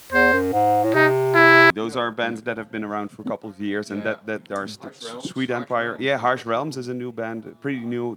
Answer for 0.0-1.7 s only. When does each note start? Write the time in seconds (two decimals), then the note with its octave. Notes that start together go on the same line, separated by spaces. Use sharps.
0.12 E2 C5
0.33 F#2
0.53 G#2
0.84 A2
0.94 C3 D#4
1.35 E4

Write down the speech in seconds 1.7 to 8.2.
Those are bands that have been around for a couple of years, and that that are st- Sweet Empire. Yeah, Harsh Realms is a new band, pretty new.